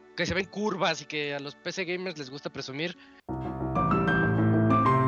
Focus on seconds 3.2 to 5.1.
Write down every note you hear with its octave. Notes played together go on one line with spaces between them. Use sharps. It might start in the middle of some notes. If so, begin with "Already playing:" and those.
C2
C2
C2
A1 D6
G3 E6
A1 G6
A2
A2
A2
C4 D6
C3 C6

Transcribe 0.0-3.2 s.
que se ven curvas y que a los PC gamers les gusta presumir,